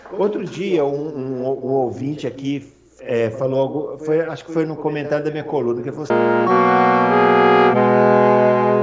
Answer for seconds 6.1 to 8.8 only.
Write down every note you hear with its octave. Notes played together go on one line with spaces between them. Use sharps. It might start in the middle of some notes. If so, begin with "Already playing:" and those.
Already playing: A#2 G#3 A#4
B2 F#3 A#3 F#4
G#4
B2 G#3